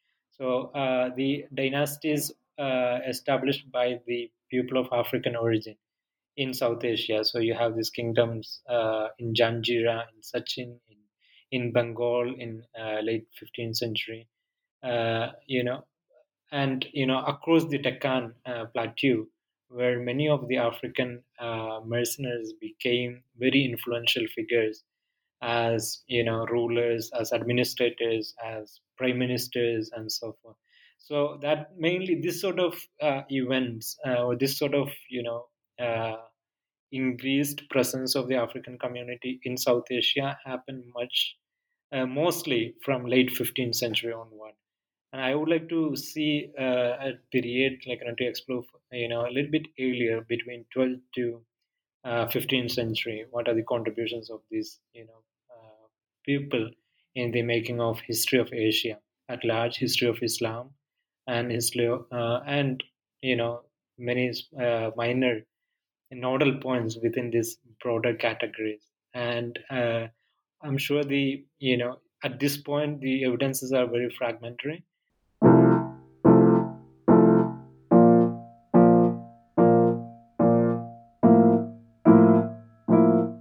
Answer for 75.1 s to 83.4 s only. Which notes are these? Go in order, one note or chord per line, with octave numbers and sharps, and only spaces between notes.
C2 C3 F3 A3
C2 C3 F3 A3
C2 C3 F3 A3
A#2 F3 A#3
A#2 F3 A#3
A#2 F3 A#3
A#2 F3 A#3
A2 F3 A#3 E4
A2 F3 A#3 E4
A2 F3 A#3 E4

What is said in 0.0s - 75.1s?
So uh, the dynasties uh, established by the people of African origin in South Asia. So you have these kingdoms uh, in Janjira, in Sachin, in in Bengal in uh, late 15th century. Uh, you know, and you know across the Deccan uh, plateau, where many of the African mercenaries became very influential figures as you know rulers, as administrators, as prime ministers, and so forth. So that mainly this sort of uh, events uh, or this sort of you know increased presence of the African community in South Asia happened much uh, mostly from late 15th century onward. And I would like to see uh, a period like you know, to explore, you know, a little bit earlier between 12th to uh, 15th century. What are the contributions of these, you know, uh, people in the making of history of Asia at large, history of Islam, and his uh, and you know many uh, minor nodal points within these broader categories. And I'm sure the you know at this point the evidences are very fragmentary,